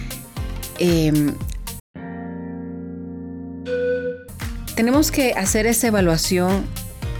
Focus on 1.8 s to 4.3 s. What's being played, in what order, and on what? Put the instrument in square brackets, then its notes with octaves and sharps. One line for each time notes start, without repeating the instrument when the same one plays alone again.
[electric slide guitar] F2 G3 A#3
[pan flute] B4